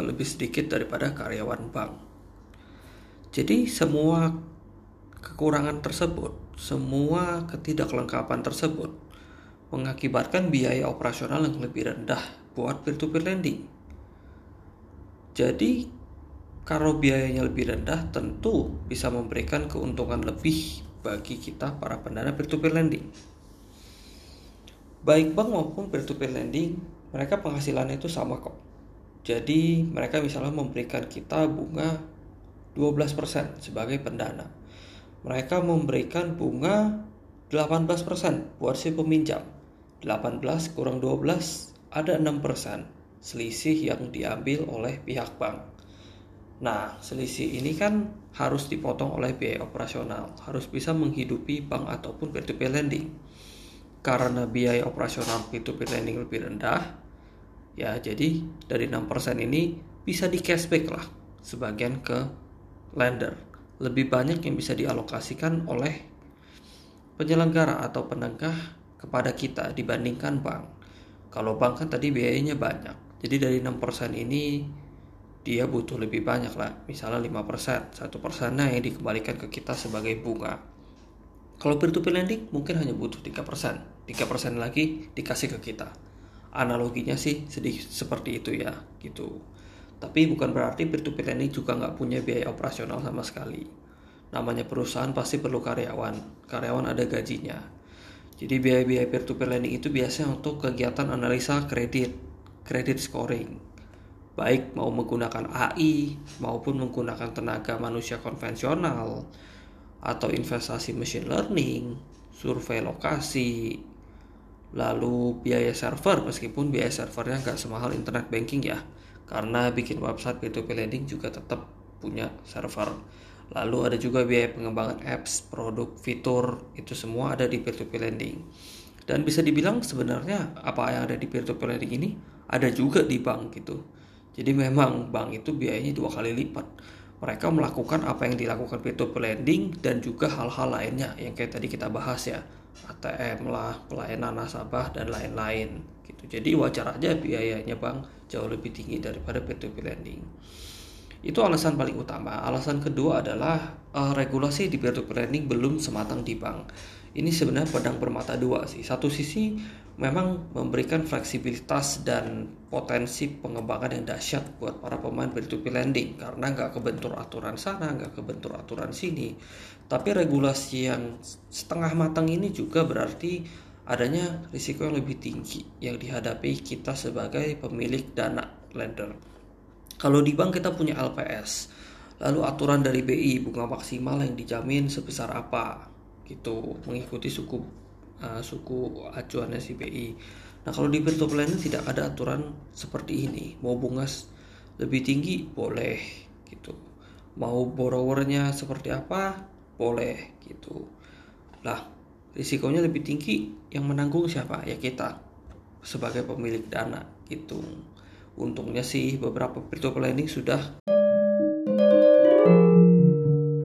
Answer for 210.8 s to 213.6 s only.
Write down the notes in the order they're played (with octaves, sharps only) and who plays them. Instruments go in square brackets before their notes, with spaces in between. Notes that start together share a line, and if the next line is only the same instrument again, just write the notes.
[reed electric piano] G#3 [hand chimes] D5
[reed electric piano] G#3
D#4
[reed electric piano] G#3 [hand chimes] C5
[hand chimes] D5
[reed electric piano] D#4 [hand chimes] C5
[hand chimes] D5
C5
[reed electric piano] D#4 [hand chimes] F4
[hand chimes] G4
G#4
[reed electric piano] F3 [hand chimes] A#4
[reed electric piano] F3
D3
D3